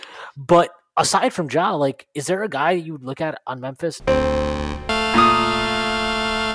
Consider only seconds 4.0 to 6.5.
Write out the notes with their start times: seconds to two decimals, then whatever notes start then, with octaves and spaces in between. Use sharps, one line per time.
4.07 D2 C4
4.89 A3 F5
5.14 A#2 D#6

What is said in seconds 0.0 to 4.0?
But aside from Ja, like, is there a guy you would look at on Memphis